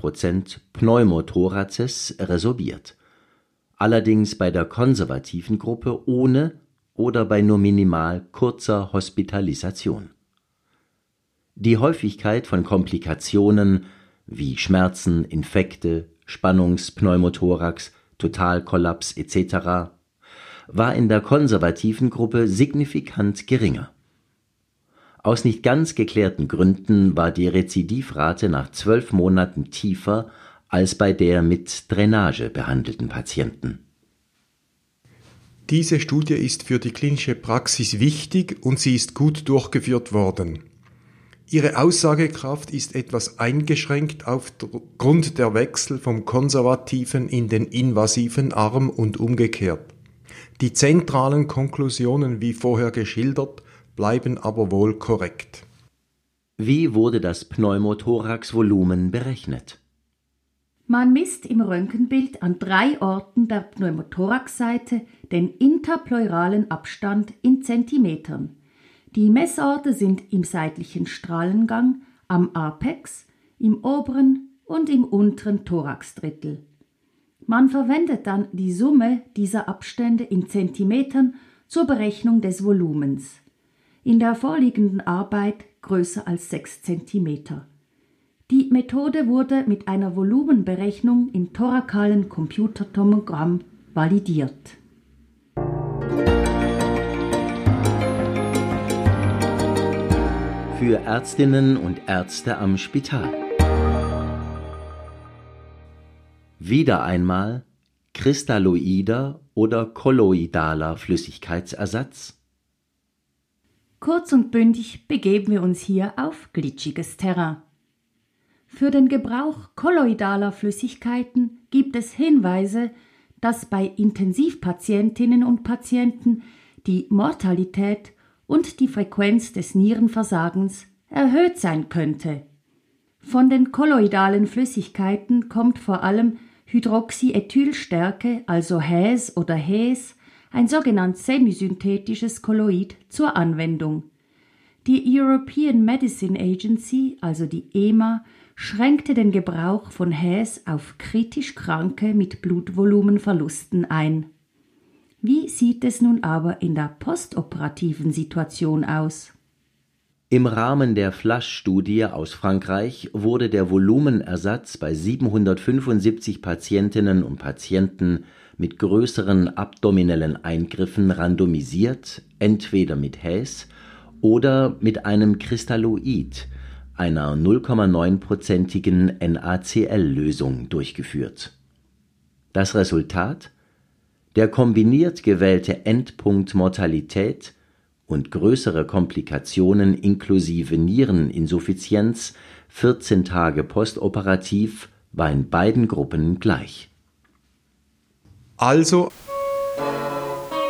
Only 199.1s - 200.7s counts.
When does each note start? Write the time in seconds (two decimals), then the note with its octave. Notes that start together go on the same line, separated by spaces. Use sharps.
199.28 C#5
199.77 A2 C#3 A#3
200.09 F3
200.51 D#4 C#5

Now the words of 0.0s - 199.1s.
Prozent Pneumothoraces resorbiert, allerdings bei der konservativen Gruppe ohne oder bei nur minimal kurzer Hospitalisation. Die Häufigkeit von Komplikationen wie Schmerzen, Infekte, Spannungspneumothorax, Totalkollaps etc war in der konservativen Gruppe signifikant geringer. Aus nicht ganz geklärten Gründen war die Rezidivrate nach zwölf Monaten tiefer als bei der mit Drainage behandelten Patienten. Diese Studie ist für die klinische Praxis wichtig und sie ist gut durchgeführt worden. Ihre Aussagekraft ist etwas eingeschränkt aufgrund der Wechsel vom konservativen in den invasiven Arm und umgekehrt. Die zentralen Konklusionen, wie vorher geschildert, bleiben aber wohl korrekt. Wie wurde das Pneumothoraxvolumen berechnet? Man misst im Röntgenbild an drei Orten der Pneumothoraxseite den interpleuralen Abstand in Zentimetern. Die Messorte sind im seitlichen Strahlengang, am Apex, im oberen und im unteren Thoraxdrittel. Man verwendet dann die Summe dieser Abstände in Zentimetern zur Berechnung des Volumens. In der vorliegenden Arbeit größer als 6 cm. Die Methode wurde mit einer Volumenberechnung im thorakalen Computertomogramm validiert. Für Ärztinnen und Ärzte am Spital. Wieder einmal kristalloider oder kolloidaler Flüssigkeitsersatz? Kurz und bündig begeben wir uns hier auf glitschiges Terrain. Für den Gebrauch kolloidaler Flüssigkeiten gibt es Hinweise, dass bei Intensivpatientinnen und Patienten die Mortalität und die Frequenz des Nierenversagens erhöht sein könnte. Von den kolloidalen Flüssigkeiten kommt vor allem Hydroxyethylstärke, also Häs oder Häs, ein sogenanntes semisynthetisches Kolloid, zur Anwendung. Die European Medicine Agency, also die EMA, schränkte den Gebrauch von Häs auf kritisch Kranke mit Blutvolumenverlusten ein. Wie sieht es nun aber in der postoperativen Situation aus? Im Rahmen der Flash-Studie aus Frankreich wurde der Volumenersatz bei 775 Patientinnen und Patienten mit größeren abdominellen Eingriffen randomisiert, entweder mit Häs oder mit einem Kristalloid, einer 0,9-prozentigen NaCl-Lösung durchgeführt. Das Resultat? Der kombiniert gewählte Endpunkt Mortalität und größere Komplikationen inklusive Niereninsuffizienz 14 Tage postoperativ war in beiden Gruppen gleich. Also